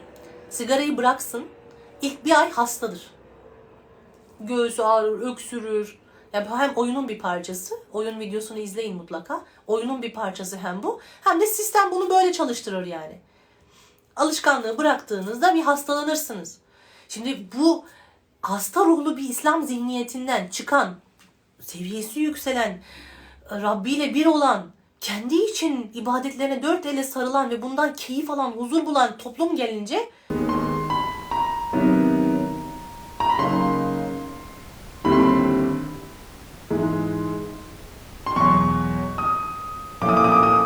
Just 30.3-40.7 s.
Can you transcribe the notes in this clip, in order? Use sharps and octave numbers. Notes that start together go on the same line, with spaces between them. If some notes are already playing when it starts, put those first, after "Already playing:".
Already playing: D#2 D#3 G#3 B3
C6
B5
A#5
C3 D#3 F#3 B3
A#5
B5
C#3 F#3 A#3 D#4 C6
D#2 D3 G3 C4 E4 B5
C6
B5
G#2 E3 G#3
C6
E2 B2 F#3 C#6
D#6
A#2 F3 A3 C#4 E4 D6
D#6
D6
D#6
D6
D#6